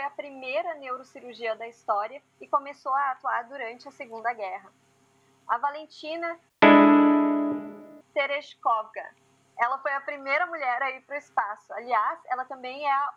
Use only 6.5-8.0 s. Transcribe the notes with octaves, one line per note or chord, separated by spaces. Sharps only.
G#3 D4 E4 A4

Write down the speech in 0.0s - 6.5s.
a primeira neurocirurgia da história e começou a atuar durante a Segunda Guerra. A Valentina